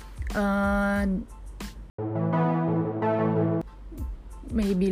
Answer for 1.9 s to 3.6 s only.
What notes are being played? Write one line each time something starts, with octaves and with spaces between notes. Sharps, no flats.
A2
E3
E3 B3
E3
A2
A2
A2 A3
E3
A2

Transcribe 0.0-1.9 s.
uh,